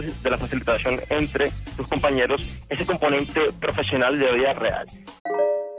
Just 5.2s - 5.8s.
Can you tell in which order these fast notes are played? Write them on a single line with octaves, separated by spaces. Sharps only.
F5 G#4 A#5 D5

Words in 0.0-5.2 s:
de la facilitación entre tus compañeros ese componente profesional de vida real.